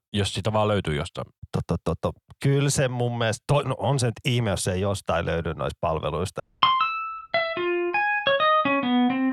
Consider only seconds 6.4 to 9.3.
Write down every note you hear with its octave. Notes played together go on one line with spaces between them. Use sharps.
C6
E6
E5
F4
G#5
C#5
D#5
C#4
B3
C4